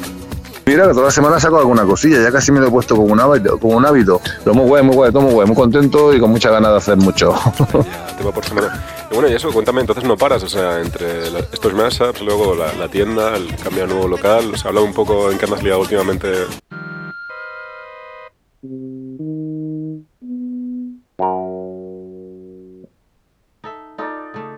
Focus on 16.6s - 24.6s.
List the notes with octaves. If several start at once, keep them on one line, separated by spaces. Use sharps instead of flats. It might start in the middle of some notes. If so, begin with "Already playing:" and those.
D#3 F3 G3 F6
B4 C5 D#5
C3
D#3
B3
F#2 A#4
D#4 A4 E5
D#4 F4 A4 D5
C#3 A3